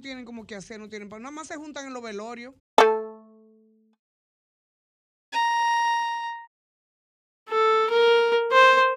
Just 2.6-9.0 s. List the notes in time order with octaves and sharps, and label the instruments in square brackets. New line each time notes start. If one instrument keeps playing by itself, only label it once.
[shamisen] A3 A4
[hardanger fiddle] A#5
[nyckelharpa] A4
A#4
C5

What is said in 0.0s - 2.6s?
tienen como que hacer, no tienen para nada más se juntan en los velorios,